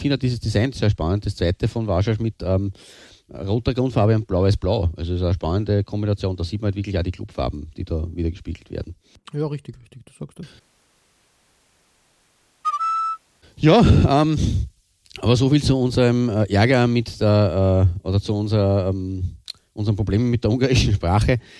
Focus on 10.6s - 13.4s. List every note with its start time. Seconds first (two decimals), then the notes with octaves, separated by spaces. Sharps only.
12.65 D#6
12.72 D6
12.79 E6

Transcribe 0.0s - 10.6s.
finde dieses Design sehr spannend. Das zweite von Warschau mit, ähm, roter Grundfarbe und blau-weiß-blau. Also es ist eine spannende Kombination. Da sieht man halt wirklich auch die Clubfarben, die da wieder gespiegelt werden. Ja, richtig, richtig, du sagst das.